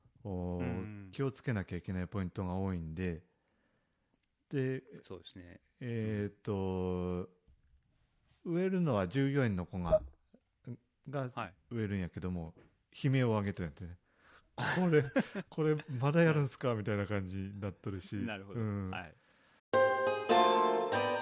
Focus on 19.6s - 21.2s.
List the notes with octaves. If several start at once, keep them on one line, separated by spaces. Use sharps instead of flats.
G4 C5
G#4
D2 F3 A3 A#3 F4 A5
B3 D5 G5 A#5